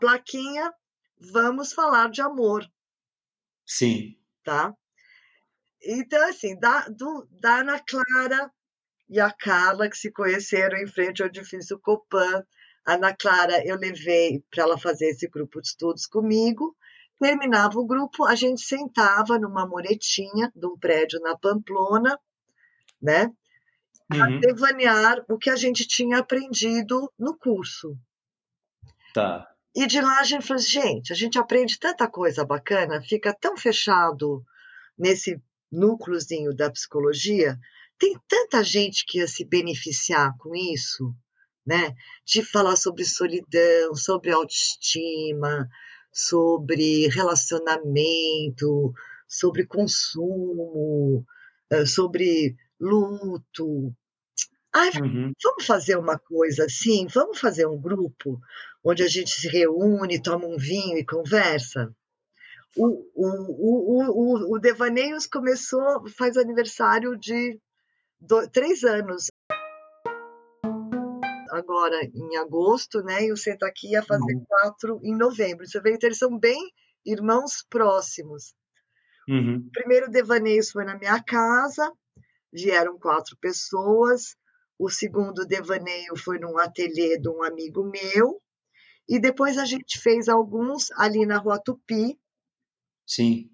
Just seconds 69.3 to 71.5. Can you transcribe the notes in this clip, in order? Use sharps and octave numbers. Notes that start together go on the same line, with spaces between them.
D#5
A#4
A3
B3
G5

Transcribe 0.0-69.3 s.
plaquinha, vamos falar de amor. Sim. Tá? Então, assim, da, do, da Ana Clara e a Carla, que se conheceram em frente ao edifício Copan, Ana Clara, eu levei para ela fazer esse grupo de estudos comigo. Terminava o grupo, a gente sentava numa muretinha de um prédio na Pamplona, né? Uhum. A devanear o que a gente tinha aprendido no curso. Tá. E de lá a gente falou assim, gente, a gente aprende tanta coisa bacana, fica tão fechado nesse núcleozinho da psicologia, tem tanta gente que ia se beneficiar com isso, né? De falar sobre solidão, sobre autoestima, sobre relacionamento, sobre consumo, eh, sobre luto. Ai, uhum. vamos fazer uma coisa assim? Vamos fazer um grupo onde a gente se reúne, toma um vinho e conversa? O, o, o, o, o Devaneios começou, faz aniversário de do, três anos